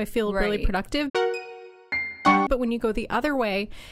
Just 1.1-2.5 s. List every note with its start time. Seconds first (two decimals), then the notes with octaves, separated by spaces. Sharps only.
1.15 F#4 A#4 F#5
1.34 D#7
1.92 C7
2.25 G3 D4 F#5 G5 C#6 C#7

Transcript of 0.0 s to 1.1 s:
I feel really productive.